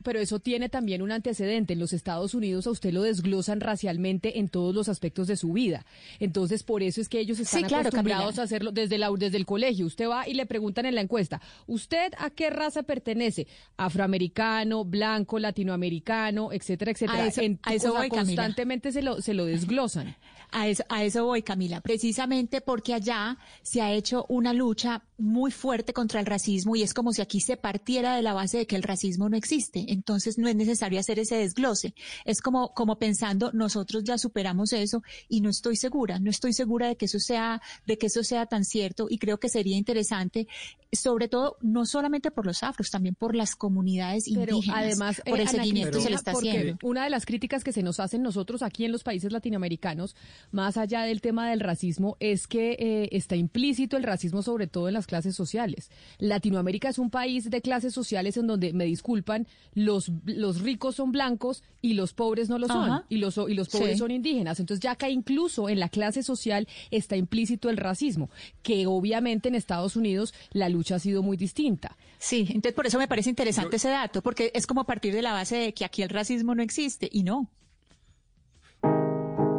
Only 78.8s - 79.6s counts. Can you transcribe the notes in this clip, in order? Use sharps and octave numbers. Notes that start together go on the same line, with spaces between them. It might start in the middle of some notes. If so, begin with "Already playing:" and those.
C3 D#3 G#3 D#4
C3 D#3 G#3 D#4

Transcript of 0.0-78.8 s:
Pero eso tiene también un antecedente. En los Estados Unidos a usted lo desglosan racialmente en todos los aspectos de su vida. Entonces, por eso es que ellos están acostumbrados a hacerlo desde, la, desde el colegio. Usted va y le preguntan en la encuesta, ¿usted a qué raza pertenece? Afroamericano, blanco, latinoamericano, etcétera, etcétera. A eso, voy, constantemente se lo, se lo desglosan. A eso, a eso voy, Camila. Precisamente porque allá se ha hecho una lucha muy fuerte contra el racismo y es como si aquí se partiera de la base de que el racismo no existe. Entonces no es necesario hacer ese desglose. Es como, como pensando nosotros ya superamos eso y no estoy segura, no estoy segura de que eso sea, de que eso sea tan cierto y creo que sería interesante sobre todo no solamente por los afros, también por las comunidades indígenas, además, por el eh, seguimiento que se le está haciendo. Una de las críticas que se nos hacen nosotros aquí en los países latinoamericanos, más allá del tema del racismo, es que eh, está implícito el racismo sobre todo en las clases sociales. Latinoamérica es un país de clases sociales en donde, me disculpan, los, los ricos son blancos y los pobres no lo son, y los, y los pobres son indígenas. Entonces ya que incluso en la clase social está implícito el racismo, que obviamente en Estados Unidos la lucha ha sido muy distinta. Sí, entonces por eso me parece interesante ese dato, porque es como partir de la base de que aquí el racismo no existe y no.